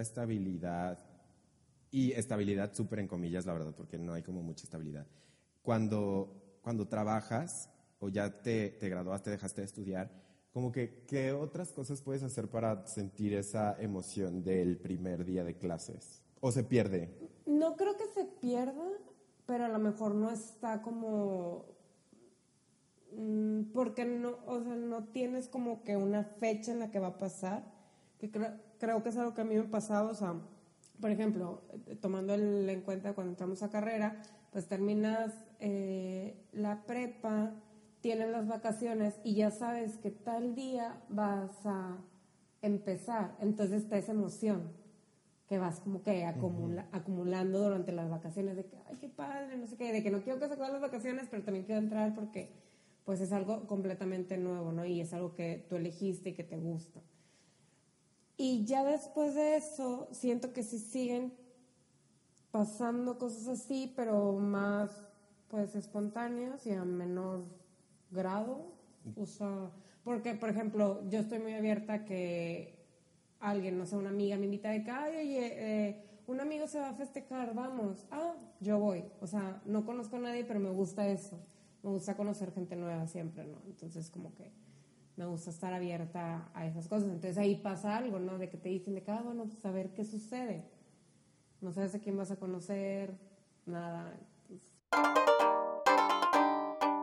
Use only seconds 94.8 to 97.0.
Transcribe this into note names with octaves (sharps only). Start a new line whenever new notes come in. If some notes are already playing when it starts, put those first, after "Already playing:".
D3 G3 D4 F5
D5 F5
C5 D#5
A#4 D5
G3 A#3 D#4
G3 D4 A4 C5
F4 A4
F4 A4
F4
D3 G3 D4 D#4 G4
G3 D4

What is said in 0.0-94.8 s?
estabilidad, y estabilidad súper en comillas, la verdad, porque no hay como mucha estabilidad. Cuando, cuando trabajas o ya te, te graduaste, dejaste de estudiar, como que, ¿qué otras cosas puedes hacer para sentir esa emoción del primer día de clases? ¿O se pierde? No creo que se pierda, pero a lo mejor no está como... mm, Porque no, o sea, no tienes como que una fecha en la que va a pasar, que creo, creo que es algo que a mí me pasaba, o sea, por ejemplo, eh, tomando el- en cuenta cuando entramos a carrera, pues terminas eh, la prepa, tienes las vacaciones y ya sabes que tal día vas a empezar, entonces está esa emoción que vas como que acumula- acumulando durante las vacaciones de que, ay, qué padre, no sé qué, de que no quiero que se acaben las vacaciones, pero también quiero entrar porque pues es algo completamente nuevo, ¿no? Y es algo que tú elegiste y que te gusta. Y ya después de eso, siento que sí siguen pasando cosas así, pero más pues espontáneas y a menor grado. O sea, porque por ejemplo, yo estoy muy abierta a que alguien, no sé, una amiga me invita de que, ay, oye, eh, un amigo se va a festejar, vamos. Ah, yo voy. O sea, no conozco a nadie, pero me gusta eso. Me gusta conocer gente nueva siempre, ¿no? Entonces, como que me gusta estar abierta a esas cosas. Entonces ahí pasa algo, ¿no? De que te dicen de que, ah, bueno, pues a ver qué sucede. No sabes a quién vas a conocer, nada.